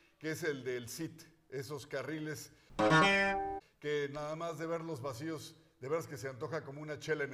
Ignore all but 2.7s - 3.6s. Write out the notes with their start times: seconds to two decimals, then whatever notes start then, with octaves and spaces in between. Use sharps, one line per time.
2.79 G#2
2.90 D#3
3.01 G3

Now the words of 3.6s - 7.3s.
que nada más de verlos vacíos, de veras que se antoja como una chela en